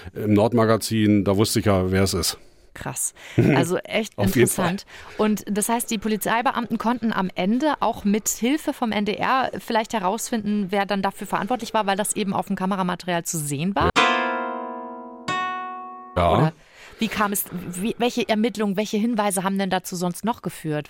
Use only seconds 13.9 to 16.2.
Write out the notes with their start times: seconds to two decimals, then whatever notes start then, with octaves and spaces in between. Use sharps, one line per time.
13.96 A#3 B3 E4 F4 B4 C5
15.28 F#4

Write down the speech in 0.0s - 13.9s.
im Nordmagazin. Da wusste ich ja, wer es ist. Krass. Also echt interessant. Und das heißt, die Polizeibeamten konnten am Ende auch mit Hilfe vom NDR vielleicht herausfinden, wer dann dafür verantwortlich war, weil das eben auf dem Kameramaterial zu sehen war?